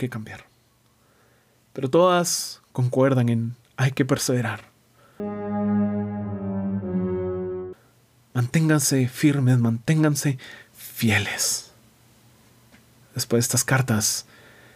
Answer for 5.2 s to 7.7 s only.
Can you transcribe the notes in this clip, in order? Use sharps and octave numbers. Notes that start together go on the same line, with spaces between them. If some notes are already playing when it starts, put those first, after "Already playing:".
Already playing: G#2 G#3
G2 G3
F#2 F#3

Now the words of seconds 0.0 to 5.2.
que cambiar. Pero todas concuerdan en hay que perseverar.